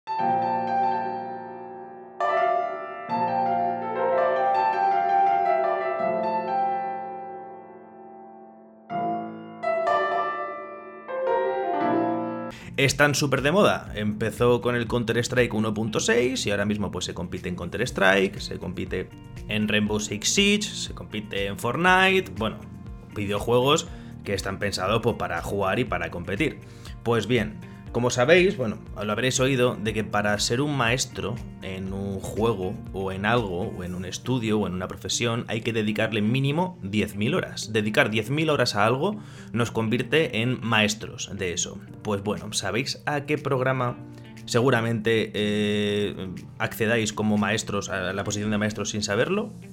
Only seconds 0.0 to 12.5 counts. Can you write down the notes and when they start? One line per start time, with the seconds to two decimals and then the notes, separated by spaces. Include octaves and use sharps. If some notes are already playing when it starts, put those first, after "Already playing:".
0.07 A5
0.18 A#2 F3 G5
0.42 A5
0.67 G5
0.83 A5
0.91 G5
2.20 D5
2.29 E5
2.37 F5
3.08 A#2 F3 A5
3.28 G5
3.46 F5
3.82 A4
3.96 C5
3.99 A#4
4.12 E5
4.18 D5
4.36 G5
4.54 A5
4.73 G5
4.91 F5
5.09 G5
5.26 F5
5.45 E5
5.64 D5
5.81 E5
5.99 A2 F3 E5
6.23 A5
6.48 G5
8.90 A2 E3 F5
9.63 E5
9.87 D5
10.12 D5
11.08 C5
11.27 A#4
11.45 G4
11.63 F4
11.73 D4
11.80 A#2 F3 E4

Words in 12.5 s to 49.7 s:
están súper de moda. Empezó con el Counter-Strike 1.6 y ahora mismo pues se compite en Counter-Strike, se compite en Rainbow Six Siege, se compite en Fortnite, bueno, videojuegos que están pensados pues, para jugar y para competir. Pues bien, como sabéis, bueno, lo habréis oído, de que para ser un maestro en un juego o en algo, o en un estudio o en una profesión, hay que dedicarle mínimo 10.000 horas. Dedicar 10.000 horas a algo nos convierte en maestros de eso. Pues bueno, ¿sabéis a qué programa seguramente eh, accedáis como maestros a la posición de maestros sin saberlo?